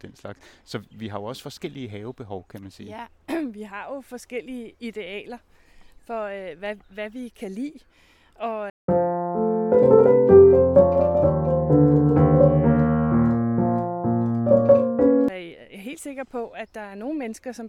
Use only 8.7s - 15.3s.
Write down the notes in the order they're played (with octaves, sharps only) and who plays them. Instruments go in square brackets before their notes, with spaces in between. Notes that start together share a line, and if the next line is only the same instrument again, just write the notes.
[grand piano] F3 [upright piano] C5
[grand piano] A3
[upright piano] B4
[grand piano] C3 [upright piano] C5
[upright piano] A4
A#4
B4
[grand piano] F2 [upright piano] G4
[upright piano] C5
[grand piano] F3 [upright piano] C#5
[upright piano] C#5
D5
D5
[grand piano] D#2 [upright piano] C#5
[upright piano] C5
[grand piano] D3 [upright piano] B4
[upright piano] A#4
A#4
[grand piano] D#2 [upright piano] B4
[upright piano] C5
C#5
[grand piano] A#3
A#2
F3
A#2
[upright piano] D5
[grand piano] A#3 [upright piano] C#5
[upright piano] C#5
C5
[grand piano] C#4 [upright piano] B4